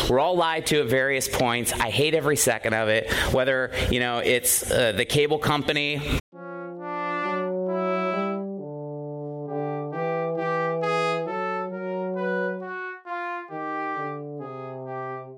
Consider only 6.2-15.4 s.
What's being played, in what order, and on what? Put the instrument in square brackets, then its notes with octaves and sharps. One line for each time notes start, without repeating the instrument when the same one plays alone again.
[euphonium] F3 [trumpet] C#4
[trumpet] D4
[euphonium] F#3
[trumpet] E4
[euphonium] G3
D3
[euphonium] D3 [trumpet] G4
[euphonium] E3 [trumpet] G4
[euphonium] E3 [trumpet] G4
[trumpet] G#4
[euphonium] F#3 [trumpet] A4
[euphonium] F#3 [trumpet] A#4
[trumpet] B4
F#4
F4
[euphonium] D#3 [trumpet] G4
[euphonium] D3
[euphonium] C3 [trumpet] G#4
[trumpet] G4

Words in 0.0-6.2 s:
We're all lied to at various points. I hate every second of it, whether, you know, it's uh, the cable company